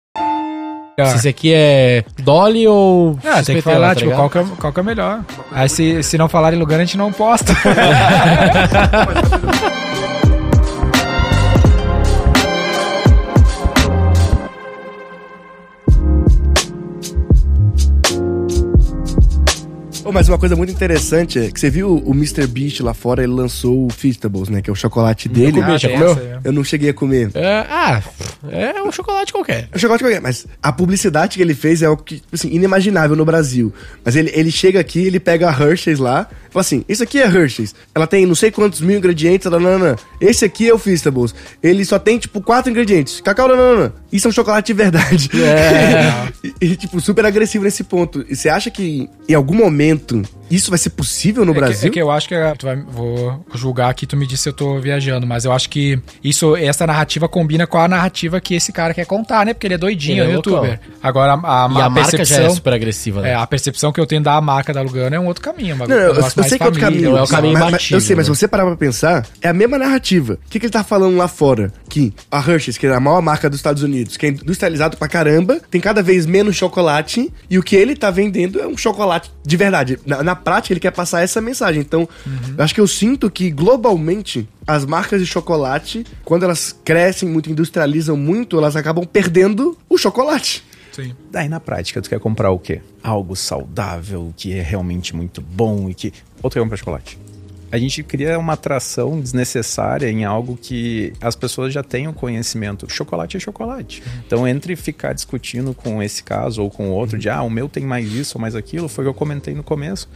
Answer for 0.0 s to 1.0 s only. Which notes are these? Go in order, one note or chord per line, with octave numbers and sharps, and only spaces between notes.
D#4 F5 A5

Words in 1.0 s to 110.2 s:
melhor? Esse aqui é Dolly ou Ah, tem que falar, tá tipo, qual que, é, qual que é melhor. Aí se, se não falar em lugar, a gente não posta. Mas uma coisa muito interessante é que você viu o Mr. Beast lá fora, ele lançou o Feastables, né? Que é o chocolate dele. comi, já tem comeu? ó. Eu não cheguei a comer. É, ah, é um chocolate qualquer. É um chocolate qualquer, mas a publicidade que ele fez é algo que, assim, inimaginável no Brasil. Mas ele, ele chega aqui, ele pega a Hershey's lá, fala assim, isso aqui é Hershey's. Ela tem não sei quantos mil ingredientes, nanana. Esse aqui é o Feastables. Ele só tem, tipo, quatro ingredientes. Cacau, nanana. Isso é um chocolate de verdade. É. e, e, tipo, super agressivo nesse ponto. E você acha que, em algum momento, isso vai ser possível no É que- Brasil? É que, eu acho que tu vai, vou julgar aqui, tu me disse se eu tô viajando, mas eu acho que isso, essa narrativa combina com a narrativa que esse cara quer contar, né? Porque ele é doidinho, Ele é é um loucão. youtuber. Agora, a, a, E a, marca já é super agressiva, né? é, a percepção que eu tenho da marca da Lugano é um outro caminho. Uma, Não, eu, um eu mais sei que é outro caminho. é o caminho mas- mas- imbatível, Eu sei, mas né? se você parar pra pensar, é a mesma narrativa. O que, que ele tá falando lá fora? Que a Hershey's, que é a maior marca dos Estados Unidos, que é industrializado pra caramba, tem cada vez menos chocolate, e o que ele tá vendendo é um chocolate de verdade. Na, na prática, ele quer passar essa mensagem. Então, eu acho que eu sinto que, globalmente, as marcas de chocolate, quando elas crescem muito, industrializam muito, elas acabam perdendo o chocolate. Sim. Daí na prática, tu quer comprar o quê? Algo saudável, que é realmente muito bom e que. Ou tu quer comprar chocolate? A gente cria uma atração desnecessária em algo que as pessoas já têm o conhecimento. Chocolate é chocolate. Então, entre ficar discutindo com esse caso ou com outro, de ah, o meu tem mais isso ou mais aquilo, foi o que eu comentei no começo.